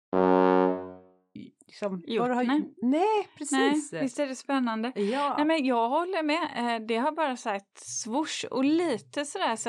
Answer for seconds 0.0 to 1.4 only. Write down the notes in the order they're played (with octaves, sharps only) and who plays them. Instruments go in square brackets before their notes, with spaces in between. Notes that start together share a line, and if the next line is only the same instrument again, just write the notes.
[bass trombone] F#2